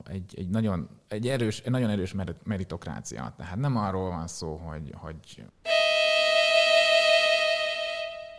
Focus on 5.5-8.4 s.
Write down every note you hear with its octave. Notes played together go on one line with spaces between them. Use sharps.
D#5 E5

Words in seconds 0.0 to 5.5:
egy, egy, nagyon, egy, erős, egy nagyon erős meritokrácia. Tehát nem arról van szó, hogy, hogy,